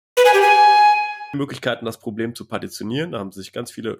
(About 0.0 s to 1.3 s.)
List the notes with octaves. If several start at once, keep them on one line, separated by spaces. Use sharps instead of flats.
B4
G#5
G4
G#5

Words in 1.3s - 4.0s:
Möglichkeiten, das Problem zu partitionieren. Da haben sich ganz viele